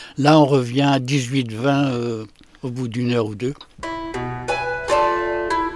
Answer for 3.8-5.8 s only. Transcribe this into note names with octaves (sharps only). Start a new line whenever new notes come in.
E4
B2
B4 E5 G#5
A3 F4 D5 A5
E4